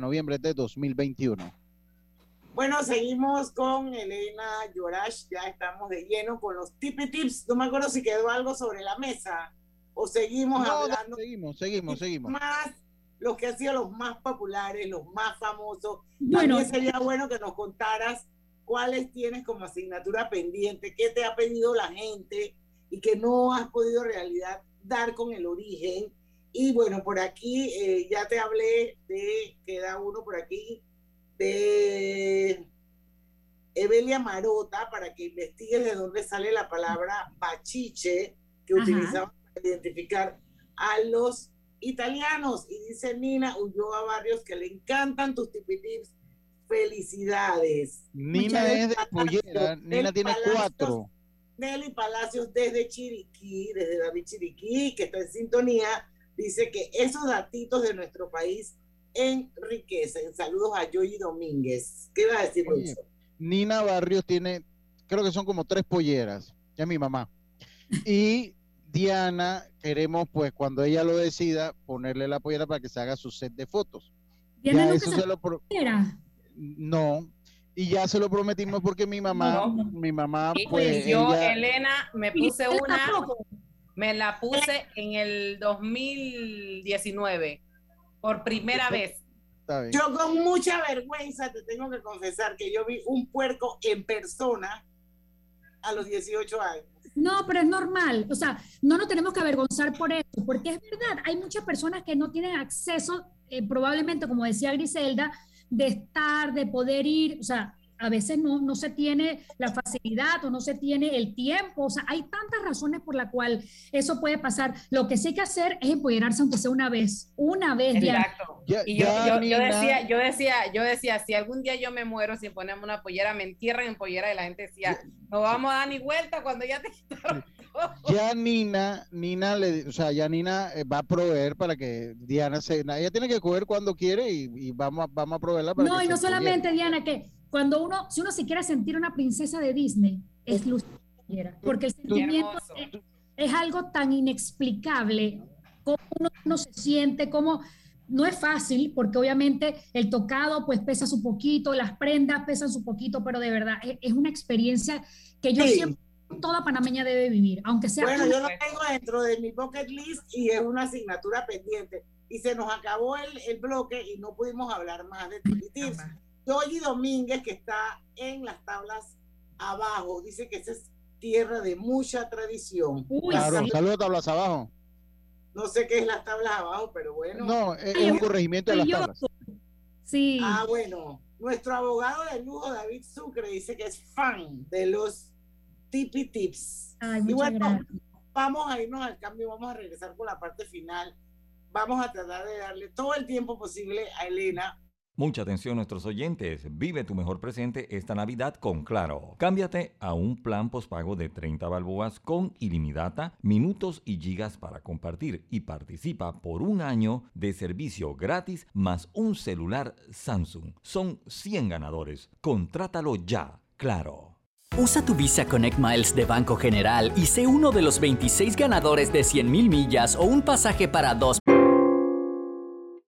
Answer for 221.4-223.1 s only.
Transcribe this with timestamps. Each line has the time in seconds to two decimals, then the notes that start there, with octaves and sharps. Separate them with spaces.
221.47 C#4 F4 G4 B4 C5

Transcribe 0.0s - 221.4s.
noviembre de 2021. Bueno, seguimos con Elena Yorash, ya estamos de lleno con los tipi tips. No me acuerdo si quedó algo sobre la mesa o seguimos No, no, hablando seguimos, seguimos, seguimos. más los que han sido los más populares, los más famosos. Bueno. También sería bueno que nos contaras cuáles tienes como asignatura pendiente, qué te ha pedido la gente y que no has podido realidad dar con el origen. Y bueno, por aquí eh, ya te hablé de, queda uno por aquí, de Evelia Marota, para que investigues de dónde sale la palabra bachiche, que Ajá. utilizamos para identificar a los italianos. Y dice Nina Ulloa Barrios que le encantan tus tipitips. Felicidades. Nina es de pollera, Nina Nelly tiene Palacios- cuatro. Nelly Palacios desde Chiriquí, desde David Chiriquí, que está en sintonía, dice que esos datitos de nuestro país enriquecen. Saludos a Joy Domínguez. ¿Qué va a decir, Oye, Lucho? Nina Barrios tiene, creo que son como tres polleras, ya mi mamá. Y Diana, queremos pues cuando ella lo decida, ponerle la pollera para que se haga su set de fotos. Diana Ya eso se lo pro- no, y ya se lo prometimos porque mi mamá, No. mi mamá Y pues yo, ella- Elena, me puse una, tampoco. Me la puse en el 2019, por primera vez. Yo con mucha vergüenza te tengo que confesar que yo vi un puerco en persona a los 18 años. No, pero es normal. O sea, no nos tenemos que avergonzar por eso, porque es verdad, hay muchas personas que no tienen acceso, eh, probablemente, como decía Griselda, de estar, de poder ir, o sea, a veces no, no se tiene la facilidad o no se tiene el tiempo. O sea, hay tantas razones por la cual eso puede pasar. Lo que sí hay que hacer es empoderarse aunque sea una vez, una vez. Exacto. y yo, yo, decía, yo decía, yo decía, si algún día yo me muero sin ponerme una pollera, me entierran en pollera y la gente decía, no vamos a dar ni vuelta cuando ya te quitaron. Ya Nina, Nina le, o sea, ya Nina eh, va a proveer para que Diana se, ella tiene que coger cuando quiere y, vamos, vamos a proveerla. Para no, y no solamente Diana, que cuando uno, si uno se quiere sentir una princesa de Disney, es luz porque el sentimiento es, algo tan inexplicable, cómo uno, se siente, cómo no es fácil, porque obviamente el tocado pues pesa su poquito, las prendas pesan su poquito, pero de verdad es, una experiencia que yo siempre toda panameña debe vivir, aunque sea... Bueno, yo lo tengo dentro de mi bucket list y es una asignatura pendiente. Y se nos acabó el, el bloque y no pudimos hablar más de Tips. Yoyi Domínguez, que está en las tablas abajo, dice que esa es tierra de mucha tradición. claro, saludos tablas abajo. No sé qué es las tablas abajo, pero bueno. No, es, un corregimiento de las tablas. Sí. Ah, bueno. Nuestro abogado de lujo, David Sucre, dice que es fan de los tipi tips. y bueno, vamos a irnos al cambio, vamos a regresar con la parte final. Vamos a tratar de darle todo el tiempo posible a Elena Mucha atención nuestros oyentes, vive tu mejor presente esta Navidad con Claro. Cámbiate a un plan pospago de 30 balboas con ilimitada, minutos y gigas para compartir y participa por un año de servicio gratis más un celular Samsung. Son 100 ganadores. Contrátalo ya, Claro. Usa tu Visa Connect Miles de Banco General y sé uno de los 26 ganadores de 100.000 millas o un pasaje para dos